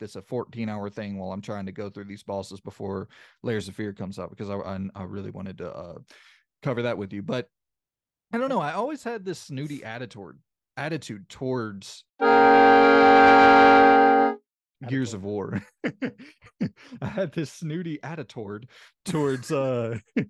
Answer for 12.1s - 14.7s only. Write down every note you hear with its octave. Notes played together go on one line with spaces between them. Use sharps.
A#3 C#4 G#4 A#4 G5